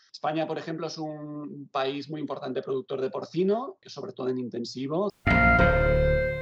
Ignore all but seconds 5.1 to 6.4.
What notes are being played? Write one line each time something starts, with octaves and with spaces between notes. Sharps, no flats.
A#1 F#2 F5
D1 A2 C5